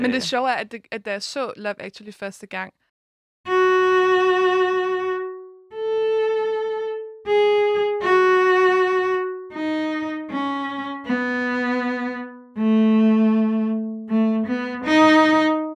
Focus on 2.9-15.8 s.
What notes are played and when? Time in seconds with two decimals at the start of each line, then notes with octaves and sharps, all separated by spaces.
3.48 F#4
5.75 A4
7.27 G#4
8.02 F#4
9.54 D#4
10.30 C#4
11.06 B3
12.58 A3
14.09 A3
14.47 B3
14.85 D#4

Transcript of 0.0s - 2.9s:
Men det sjove er, at, det, at da jeg så Love Actually første gang,